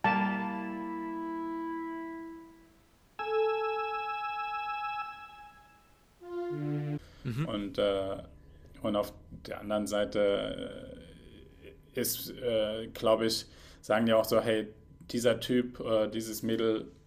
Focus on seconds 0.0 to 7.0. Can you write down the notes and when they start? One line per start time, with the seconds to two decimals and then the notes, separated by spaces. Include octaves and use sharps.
0.04 G3 A#3 E4 A5
3.19 A4 G#5 E6
6.20 F4
6.49 D3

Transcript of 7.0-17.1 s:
Mhm. Und, äh, und auf der anderen Seite äh, ist, äh, glaube ich, sagen die auch so, hey, dieser Typ, äh, dieses Mädel,